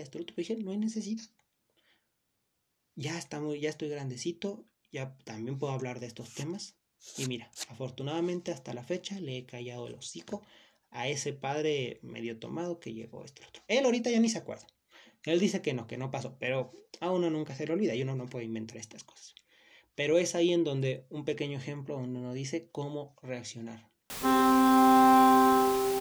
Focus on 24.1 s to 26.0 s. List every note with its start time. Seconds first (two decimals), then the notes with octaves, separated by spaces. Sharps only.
24.24 C4 G4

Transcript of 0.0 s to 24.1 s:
Esto lo dije, no hay necesidad. Ya, estamos, ya estoy grandecito, ya también puedo hablar de estos temas. Y mira, afortunadamente hasta la fecha le he callado el hocico a ese padre medio tomado que llegó esto otro. Él ahorita ya ni se acuerda. Él dice que no, que no pasó, pero a uno nunca se le olvida y uno no puede inventar estas cosas. Pero es ahí en donde un pequeño ejemplo donde uno dice cómo reaccionar